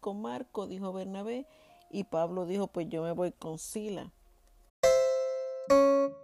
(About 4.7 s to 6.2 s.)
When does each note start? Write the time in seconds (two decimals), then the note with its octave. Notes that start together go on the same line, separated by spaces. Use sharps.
4.84 C5 E5
5.70 C#4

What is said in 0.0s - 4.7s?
con Marco, dijo Bernabé, y Pablo dijo, pues yo me voy con Sila.